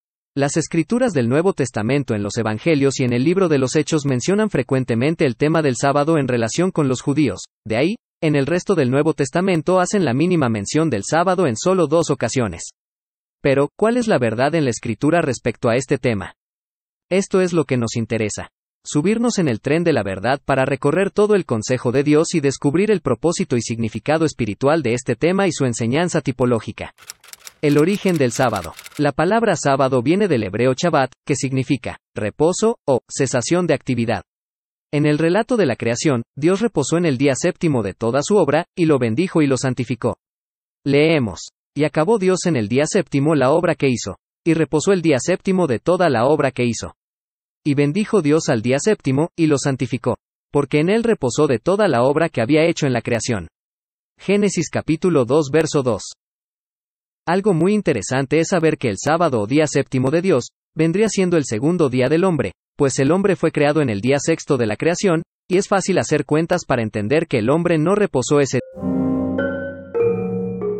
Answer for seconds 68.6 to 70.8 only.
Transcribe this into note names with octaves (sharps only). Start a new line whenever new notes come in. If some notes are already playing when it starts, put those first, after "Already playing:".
Already playing: C5
F#2 D#3 G3 C4
B4 C#5
A#4
A#1 A2 F#3 A4
G#4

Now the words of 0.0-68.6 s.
Las escrituras del Nuevo Testamento en los Evangelios y en el libro de los Hechos mencionan frecuentemente el tema del sábado en relación con los judíos, de ahí, en el resto del Nuevo Testamento hacen la mínima mención del sábado en solo dos ocasiones. Pero, ¿cuál es la verdad en la escritura respecto a este tema? Esto es lo que nos interesa. Subirnos en el tren de la verdad para recorrer todo el consejo de Dios y descubrir el propósito y significado espiritual de este tema y su enseñanza tipológica. El origen del sábado. La palabra sábado viene del hebreo Shabbat, que significa reposo o cesación de actividad. En el relato de la creación, Dios reposó en el día séptimo de toda su obra, y lo bendijo y lo santificó. Leemos. Y acabó Dios en el día séptimo la obra que hizo, y reposó el día séptimo de toda la obra que hizo. Y bendijo Dios al día séptimo, y lo santificó, porque en él reposó de toda la obra que había hecho en la creación. Génesis capítulo 2 verso 2. Algo muy interesante es saber que el sábado o día séptimo de Dios, vendría siendo el segundo día del hombre, pues el hombre fue creado en el día sexto de la creación, y es fácil hacer cuentas para entender que el hombre no reposó ese